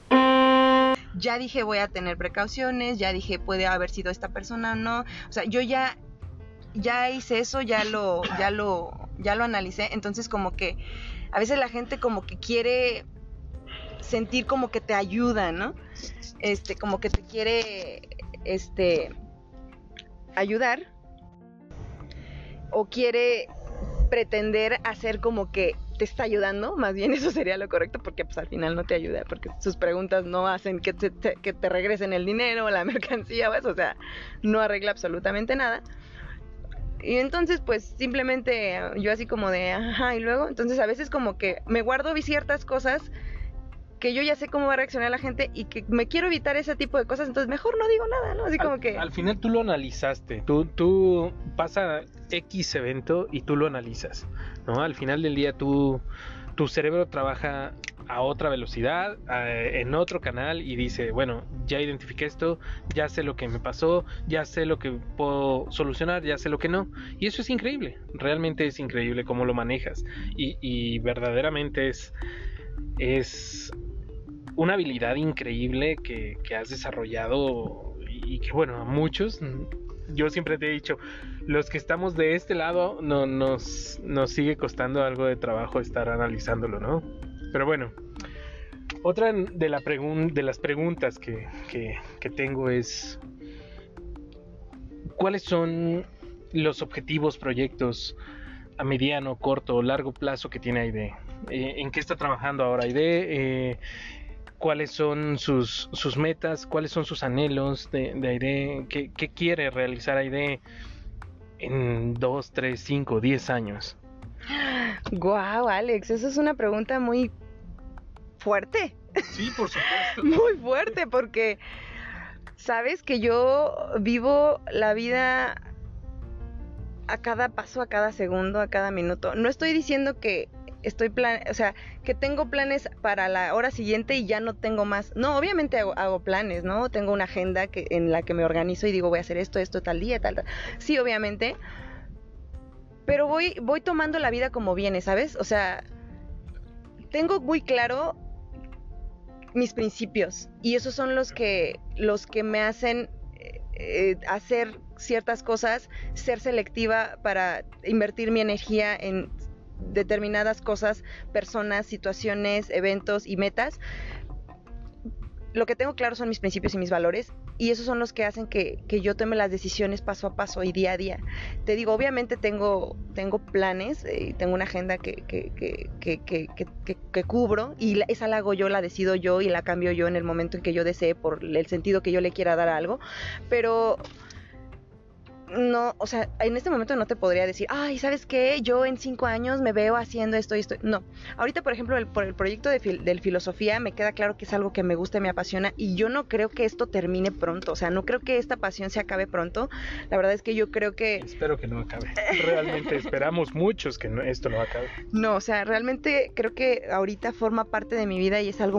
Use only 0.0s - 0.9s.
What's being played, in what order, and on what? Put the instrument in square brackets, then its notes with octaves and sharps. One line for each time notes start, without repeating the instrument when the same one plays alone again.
[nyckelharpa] C4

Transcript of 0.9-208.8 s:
ya dije voy a tener precauciones, ya dije puede haber sido esta persona o no, o sea, yo ya ya hice eso, ya lo ya lo ya lo analicé, entonces como que a veces la gente como que quiere sentir como que te ayuda, ¿no? Este, como que te quiere, este, ayudar. O quiere pretender hacer como que te está ayudando, más bien eso sería lo correcto, porque pues al final no te ayuda, porque sus preguntas no hacen que te, que te regresen el dinero, la mercancía o eso, o sea, no arregla absolutamente nada. Y entonces, pues simplemente eh, yo así como de, ajá, y luego, entonces a veces como que me guardo ciertas cosas que yo ya sé cómo va a reaccionar la gente y que me quiero evitar ese tipo de cosas, entonces mejor no digo nada, ¿no? Así como que... al final tú lo analizaste. Tú, tú pasa X evento y tú lo analizas. ¿no? Al final del día tú, tu cerebro trabaja a otra velocidad, en otro canal y dice, bueno, ya identifiqué esto, ya sé lo que me pasó, ya sé lo que puedo solucionar, ya sé lo que no. Y eso es increíble, realmente es increíble cómo lo manejas. Y, y verdaderamente es, es una habilidad increíble que, que has desarrollado y, que bueno, a muchos, yo siempre te he dicho, los que estamos de este lado no, nos, nos sigue costando algo de trabajo estar analizándolo, ¿no? Pero bueno, otra de, la de las preguntas que, que- tengo es, ¿cuáles son los objetivos, proyectos a mediano, corto o largo plazo que tiene Aide? Eh, ¿En qué está trabajando ahora Aide? Eh, ¿Cuáles son sus, sus metas? ¿Cuáles son sus anhelos de, de? ¿Qué, quiere realizar Aide en 2, 3, 5, 10 años? Guau, Alex, esa es una pregunta muy fuerte, Sí, por supuesto. muy fuerte, porque sabes que yo vivo la vida a cada paso, a cada segundo, a cada minuto. No estoy diciendo que estoy plan, o sea, que tengo planes para la hora siguiente y ya no tengo más. No, obviamente hago, hago planes, ¿no? Tengo una agenda que, en la que me organizo y digo voy a hacer esto, esto, tal día, tal, tal. Sí, obviamente. Pero voy, voy tomando la vida como viene, ¿sabes? O sea, tengo muy claro mis principios y esos son los que los que me hacen eh, eh, hacer ciertas cosas, ser selectiva para invertir mi energía en determinadas cosas, personas, situaciones, eventos y metas. Lo que tengo claro son mis principios y mis valores y esos son los que hacen que, que yo tome las decisiones paso a paso y día a día. Te digo, obviamente tengo, tengo planes, eh, tengo una agenda que, que, que, cubro y esa la hago yo, la decido yo y la cambio yo en el momento en que yo desee por el sentido que yo le quiera dar a algo. Pero no, o sea, en este momento no te podría decir, ay, ¿sabes qué? Yo en cinco años me veo haciendo esto y esto. No, ahorita, por ejemplo, el, por el proyecto de fil- del filosofía me queda claro que es algo que me gusta y me apasiona y yo no creo que esto termine pronto, o sea, no creo que esta pasión se acabe pronto. La verdad es que yo creo que Espero que no acabe. Realmente esperamos muchos que no- esto no acabe. no, o sea, realmente creo que ahorita forma parte de mi vida y es algo